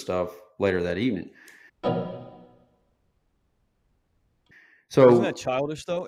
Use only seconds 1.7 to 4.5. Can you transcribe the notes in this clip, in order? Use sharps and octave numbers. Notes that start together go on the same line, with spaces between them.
D#3 F3 F#3 B3 E4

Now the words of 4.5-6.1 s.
So isn't that childish though?